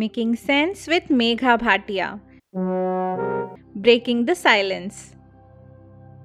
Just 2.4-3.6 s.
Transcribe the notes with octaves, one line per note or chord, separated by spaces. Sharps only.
F#3
C3 G3 G#4 A#4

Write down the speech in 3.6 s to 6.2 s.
Breaking the Silence.